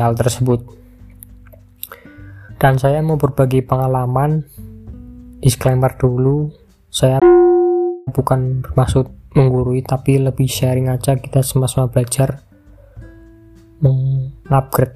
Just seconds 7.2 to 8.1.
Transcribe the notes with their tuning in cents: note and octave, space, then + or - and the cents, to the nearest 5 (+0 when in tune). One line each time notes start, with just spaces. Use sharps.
F4 +10 F#5 +0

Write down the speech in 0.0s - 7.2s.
hal tersebut. Dan saya mau berbagi pengalaman disclaimer dulu saya